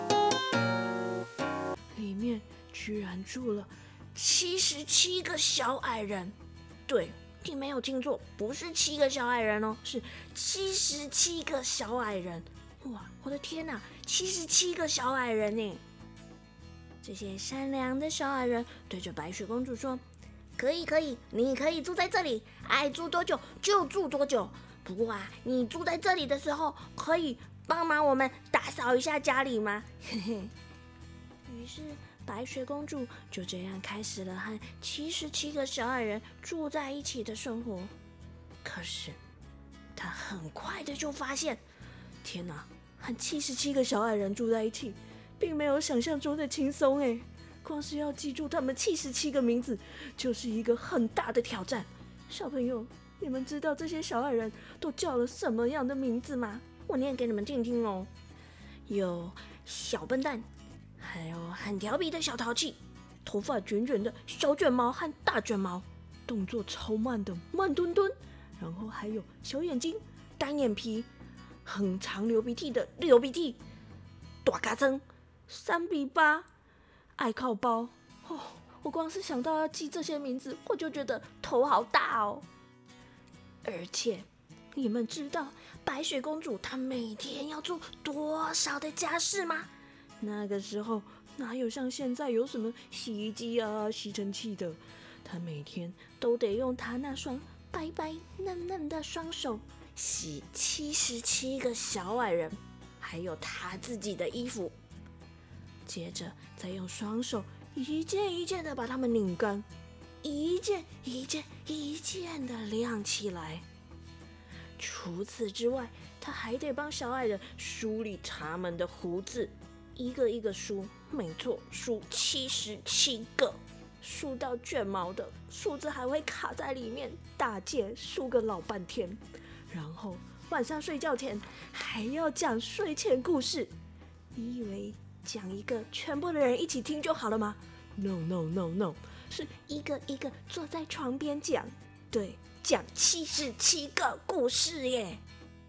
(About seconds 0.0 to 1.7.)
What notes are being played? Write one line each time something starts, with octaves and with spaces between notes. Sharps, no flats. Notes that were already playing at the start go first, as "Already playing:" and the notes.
Already playing: G#2 F3
G#4
C5
A#2 F#3 A#4
F#2 D#3 F#3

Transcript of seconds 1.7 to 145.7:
里面居然住了七十七个小矮人，对你没有听错，不是七个小矮人哦，是七十七个小矮人。哇，我的天哪，七十七个小矮人呢！这些善良的小矮人对着白雪公主说：“可以，可以，你可以住在这里，爱住多久就住多久。不过啊，你住在这里的时候，可以帮忙我们打扫一下家里吗？”嘿嘿。于是，白雪公主就这样开始了和七十七个小矮人住在一起的生活。可是，她很快的就发现，天哪，和七十七个小矮人住在一起，并没有想象中的轻松哎！光是要记住他们七十七个名字，就是一个很大的挑战。小朋友，你们知道这些小矮人都叫了什么样的名字吗？我念给你们听听哦。有小笨蛋。还有很调皮的小淘气，头发卷卷的小卷毛和大卷毛，动作超慢的慢吞吞，然后还有小眼睛、单眼皮、很长流鼻涕的流鼻涕，大嘎增、三比八、爱靠包。哦，我光是想到要记这些名字，我就觉得头好大哦。而且，你们知道白雪公主她每天要做多少的家事吗？那个时候哪有像现在有什么洗衣机啊、吸尘器的？他每天都得用他那双白白嫩嫩的双手洗七十七个小矮人，还有他自己的衣服，接着再用双手一件一件的把它们拧干，一件一件一件的晾起来。除此之外，他还得帮小矮人梳理他们的胡子。一个一个梳，没错，梳七十七个，梳到卷毛的梳子还会卡在里面，大件梳个老半天。然后晚上睡觉前还要讲睡前故事。你以为讲一个全部的人一起听就好了吗？No No No No，是一个一个坐在床边讲，对，讲七十七个故事耶。